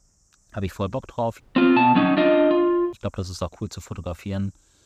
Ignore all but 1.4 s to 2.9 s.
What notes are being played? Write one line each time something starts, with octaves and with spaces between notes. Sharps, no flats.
C4 F4
B2 A5
F#3 C#4 D#4
D4 F4 D#5
F4